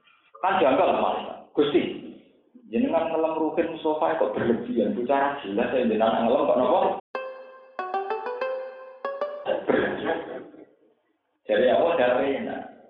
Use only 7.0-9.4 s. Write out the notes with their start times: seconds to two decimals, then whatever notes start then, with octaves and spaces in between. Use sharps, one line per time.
7.15 C5
7.79 F#4
7.94 G4
8.10 A4
8.26 B4
8.41 C5
9.05 C#5
9.21 D5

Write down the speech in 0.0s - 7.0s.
Kan janggal Mas. Gusti, jenengan ngelem rukin sofa kok berlebihan bicara jelas ya jenengan ngelem kok nopo